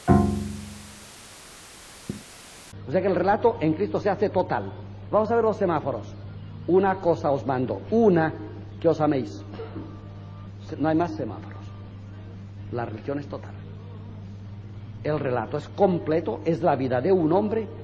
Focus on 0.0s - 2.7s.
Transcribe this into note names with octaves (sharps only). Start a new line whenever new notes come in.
C#2 F#2 F4 F#5